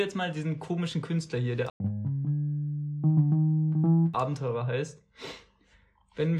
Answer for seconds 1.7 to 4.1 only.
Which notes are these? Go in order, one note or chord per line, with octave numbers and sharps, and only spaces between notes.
G2
G#2
C#3
D3
D#3
D3
D#3
D#3
E3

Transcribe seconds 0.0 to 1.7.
wir jetzt mal diesen komischen Künstler hier, der